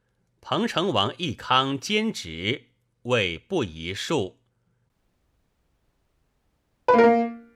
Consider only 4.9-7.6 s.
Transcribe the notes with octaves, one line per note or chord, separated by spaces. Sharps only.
B4
A#3
A#4
A#3